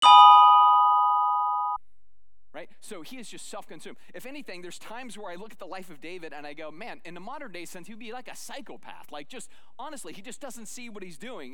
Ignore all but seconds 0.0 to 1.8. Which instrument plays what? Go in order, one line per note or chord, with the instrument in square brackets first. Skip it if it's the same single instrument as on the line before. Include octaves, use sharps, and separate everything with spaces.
[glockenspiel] G#5 B5 D#6 F#7